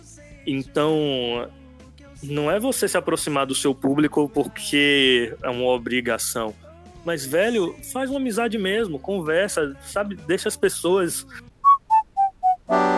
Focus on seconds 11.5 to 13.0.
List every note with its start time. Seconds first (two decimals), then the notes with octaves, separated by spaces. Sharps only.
11.65 C#6
11.91 A5
12.17 G5
12.43 F#5
12.69 F#3 B3 D4 G4 E5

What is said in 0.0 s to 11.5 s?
Então, não é você se aproximar do seu público porque é uma obrigação. Mas, velho, faz uma amizade mesmo, conversa, sabe? Deixa as pessoas